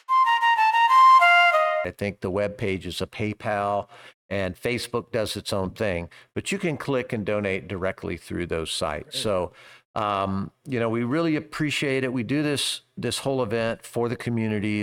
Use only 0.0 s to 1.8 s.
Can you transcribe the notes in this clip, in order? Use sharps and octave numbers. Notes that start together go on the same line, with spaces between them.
C6
A#5
A#5
A5
A#5
C6
F5
D#5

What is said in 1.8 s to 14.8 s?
I think the web page is a PayPal, and Facebook does its own thing, but you can click and donate directly through those sites. So um, you know, we really appreciate it. We do this this whole event for the community.